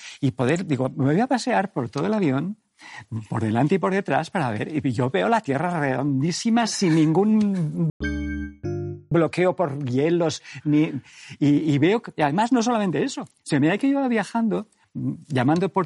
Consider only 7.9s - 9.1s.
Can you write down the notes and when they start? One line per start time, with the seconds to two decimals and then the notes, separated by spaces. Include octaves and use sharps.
8.00 D2 G#3 D4 G6 C#7
8.64 G2 D3 F4